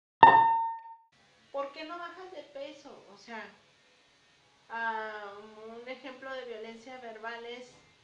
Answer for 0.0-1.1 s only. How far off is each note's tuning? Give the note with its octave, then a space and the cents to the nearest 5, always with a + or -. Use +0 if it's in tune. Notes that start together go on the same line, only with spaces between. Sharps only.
A#5 -40